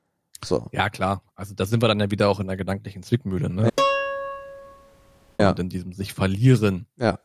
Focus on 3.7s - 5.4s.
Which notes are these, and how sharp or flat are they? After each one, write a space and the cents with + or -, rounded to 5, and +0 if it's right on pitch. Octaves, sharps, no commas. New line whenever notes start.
C#5 -5